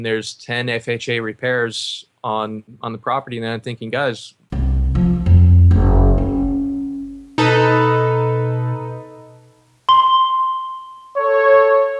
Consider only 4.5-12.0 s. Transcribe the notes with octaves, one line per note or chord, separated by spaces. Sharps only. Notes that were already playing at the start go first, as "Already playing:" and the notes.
C2
F3
F2
F#1
C#4
B2 D#4 A4 B4
C6 G7
A4 C#5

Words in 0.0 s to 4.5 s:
there's 10 FHA repairs on on the property, and I'm thinking, guys,